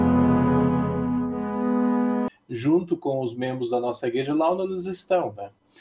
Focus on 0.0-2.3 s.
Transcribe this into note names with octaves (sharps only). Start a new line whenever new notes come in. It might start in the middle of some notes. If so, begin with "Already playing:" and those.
Already playing: F1 F2 C#3 G#3 B3
G#3 B3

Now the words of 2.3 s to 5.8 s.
junto com os membros da nossa igreja lá onde eles estão, né?